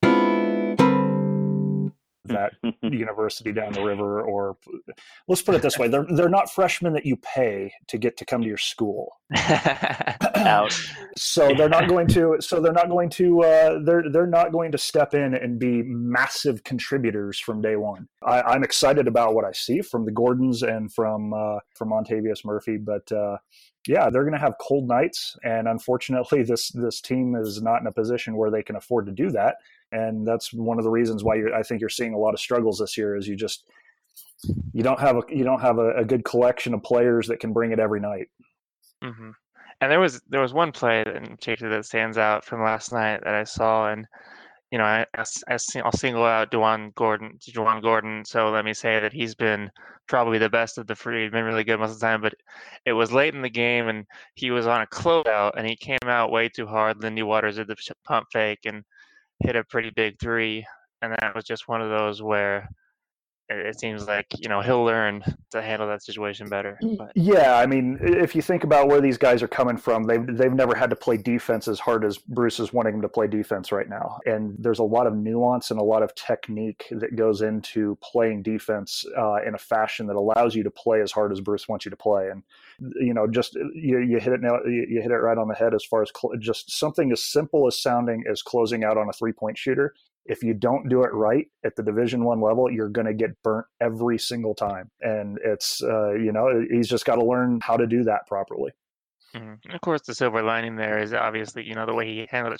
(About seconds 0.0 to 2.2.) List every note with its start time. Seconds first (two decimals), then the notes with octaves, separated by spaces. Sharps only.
0.03 G#3 B3 C4 D4 E4 F4
0.79 D3 G3 C4 A#4 B4